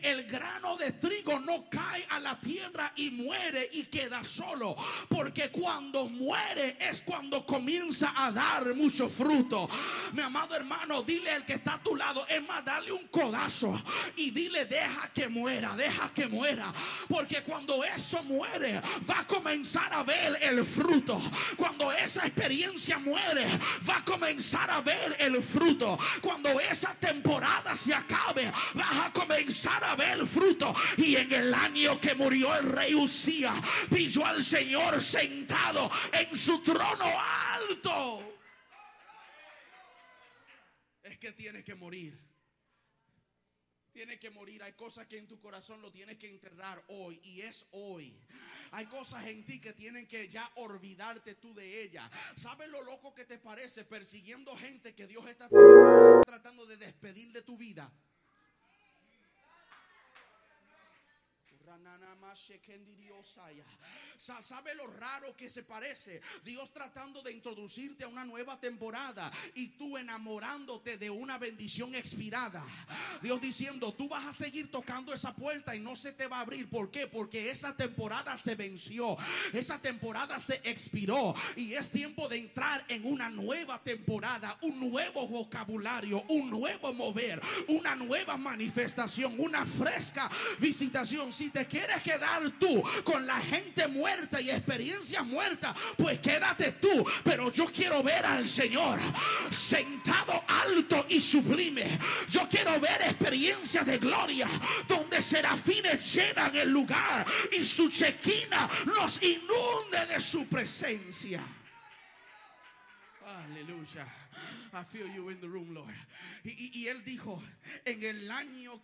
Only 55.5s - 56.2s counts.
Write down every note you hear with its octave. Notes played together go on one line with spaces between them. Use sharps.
A#2 F#3 B3 G#4
A#4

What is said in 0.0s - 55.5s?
el grano de trigo no cae a la tierra y muere y queda solo, porque cuando muere es cuando comienza a dar mucho fruto. Mi amado hermano, dile al que está a tu lado, es más, dale un codazo y dile, deja que muera, deja que muera, porque cuando muere, va a comenzar a ver el fruto. Cuando esa experiencia muere, va a comenzar a ver el fruto. Cuando esa temporada se acabe, vas a comenzar a ver fruto. Y en el año que murió el rey Usía, pilló al Señor sentado en su trono alto. Es que tiene que morir. Tiene que morir. Hay cosas que en tu corazón lo tienes que enterrar hoy. Y es hoy. Hay cosas en ti que tienen que ya olvidarte tú de ella. ¿Sabes lo loco que te parece persiguiendo gente que Dios está